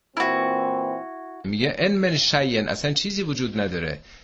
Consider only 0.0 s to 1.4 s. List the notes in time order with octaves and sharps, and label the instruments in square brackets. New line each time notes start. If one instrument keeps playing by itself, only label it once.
[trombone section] A#2 E3 C4 [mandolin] E4 F#4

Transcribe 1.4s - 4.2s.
میگه ان من شیء اصلا چیزی وجود نداره.